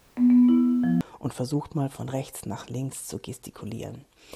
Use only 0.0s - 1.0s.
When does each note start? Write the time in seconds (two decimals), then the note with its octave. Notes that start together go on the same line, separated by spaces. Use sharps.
0.17 B3
0.30 B3
0.49 E4
0.84 F3